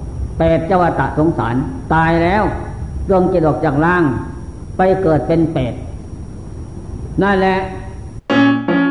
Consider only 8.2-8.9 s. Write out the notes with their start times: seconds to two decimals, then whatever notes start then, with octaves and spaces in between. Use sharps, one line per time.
8.30 A#2 C#4
8.68 F3 C#4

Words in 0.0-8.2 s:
เปรตเจวตะสงสารตายแล้วดวงจิตออกจากล่างไปเกิดเป็นเป็ดนั่นแหละ